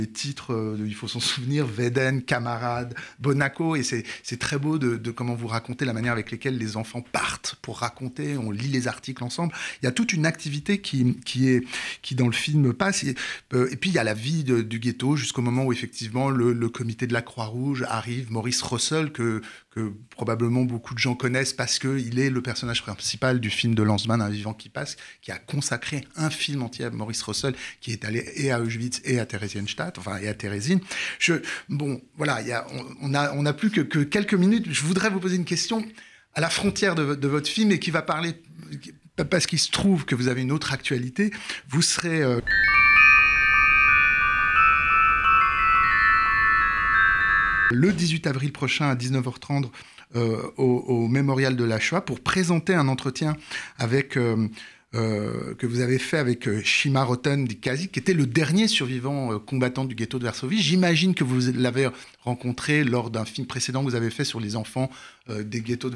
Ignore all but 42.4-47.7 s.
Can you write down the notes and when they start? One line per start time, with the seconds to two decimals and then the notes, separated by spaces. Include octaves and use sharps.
42.47 A6
42.51 G6 A#6
42.64 D6 C#7
42.74 D6 D7
42.86 D6
42.96 D#6 D#7
43.02 G6
43.19 D6
43.36 G6
43.54 D6
43.70 G6
43.88 F#6
44.05 F#6
44.22 D6
44.39 D6
44.56 D6 E6 E7
44.73 D6
44.90 D6
45.07 D6
45.24 C#6 E6 E7
45.41 C#6 C7
45.59 F#6 B6
45.75 C#6 B6
45.84 A#6
45.91 C#6 A6
45.99 A#6
46.10 F#6
46.26 C#6
46.44 F#6
46.60 D#6 G#6
46.78 D#6
46.94 G6
47.11 D#6
47.20 A6
47.29 D#6 G#6
47.47 D#6